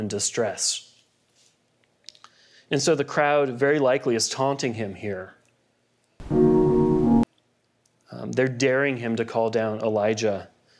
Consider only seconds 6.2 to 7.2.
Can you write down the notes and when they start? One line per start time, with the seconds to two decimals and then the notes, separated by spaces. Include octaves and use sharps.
6.30 D#3 F#3 A#3
6.66 D#3 F#3 A#3
7.02 A#2 A#3 C#4